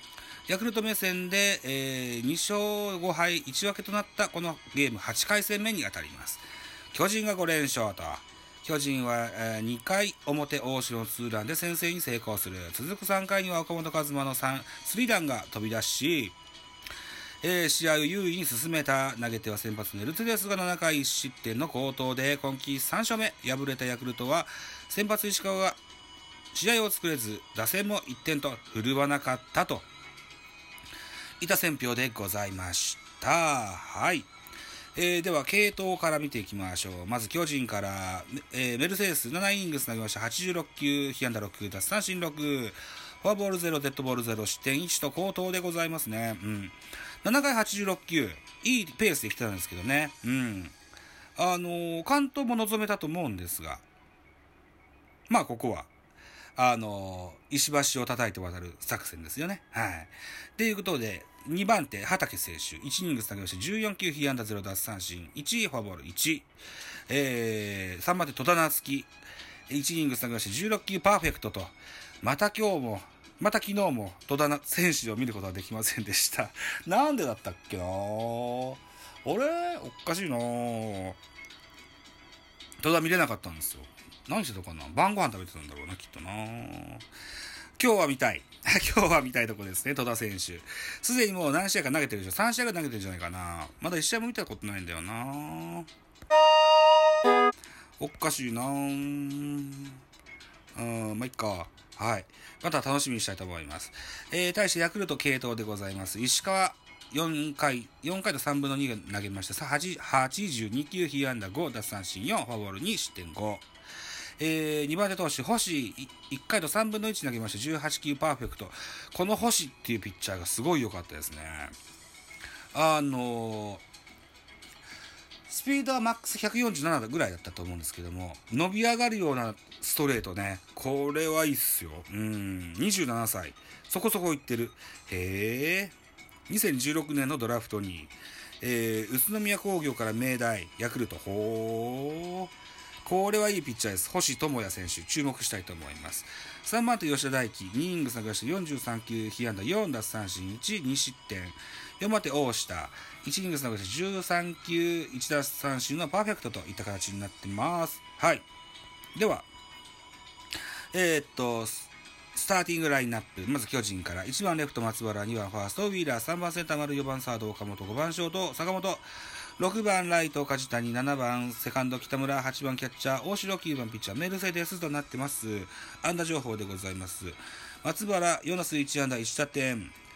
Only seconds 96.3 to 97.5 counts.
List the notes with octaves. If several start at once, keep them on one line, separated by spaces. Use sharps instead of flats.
D#5 A#5
B3 G#4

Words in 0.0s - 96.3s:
ヤクルト目線で、えー、2勝5敗1分けとなったこのゲーム8回戦目に当たります。巨人が5連勝と。巨人は、えー2回表大城のツーランで先制に成功する。続く3回には岡本和真の3、スリーランが飛び出し、えー試合を優位に進めた投げては先発のエルツですが7回1失点の好投で今季3勝目敗れたヤクルトは 先発石川が 試合を作れず打線も1点と振るわなかったと いった選評でございました。はい。えー、では、系統から見ていきましょう。まず、巨人から、えーメルセデス7イングス投げました。86球、被安打6、奪三振6、フォアボール0、デッドボール0、失点1と高騰でございますね。うん。7回86球、いいペースで来てたんですけどね。うん。あのー、関東も望めたと思うんですが、まあ、ここは、あの、石橋を叩いて渡る作戦ですよね。はい。ということで、2番手、畑選手、1イニング投げまして、14球、被安打0奪三振、1位、フォアボール1。えー、3番手、戸田夏樹、1イニング投げまして、16球パーフェクトと、また今日も、また昨日も戸田選手を見ることはできませんでした。なんでだったっけな？ぁ。あれ？おかしいなぁ。戸田見れなかったんですよ。何してたかな？晩ご飯食べてたんだろうな、きっとな今日は見たい。今日は見たいとこですね、戸田選手。すでにもう何試合か投げてるでしょ ?3 試合が投げてるんじゃないかなまだ1試合も見たことないんだよな